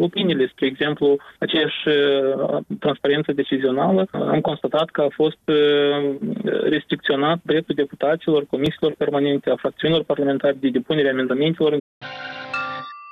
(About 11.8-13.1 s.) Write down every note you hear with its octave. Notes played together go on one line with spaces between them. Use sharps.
D3 C4 F#5 G5 F6
D6 F6 A6 A#6 E7